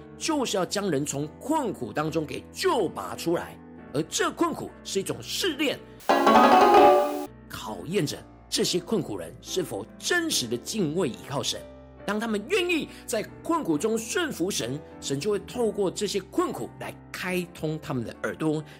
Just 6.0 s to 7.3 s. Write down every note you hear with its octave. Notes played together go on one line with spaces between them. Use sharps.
C#4 F4
A3 C#4
B3 D4
C#4 F4
D4 F#4
F4 G#4
G#4
D4 F#4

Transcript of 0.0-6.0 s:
就是要将人从困苦当中给救拔出来，而这困苦是一种试炼，